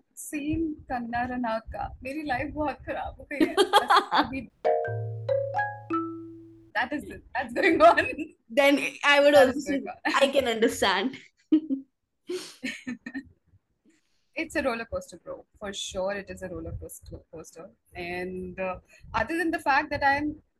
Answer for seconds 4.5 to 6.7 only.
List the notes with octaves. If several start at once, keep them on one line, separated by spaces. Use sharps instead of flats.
A#4 C5 D#5 F5 F#5
A2 G6
C5 C#5
F#5 G#5 G#6
E4 E6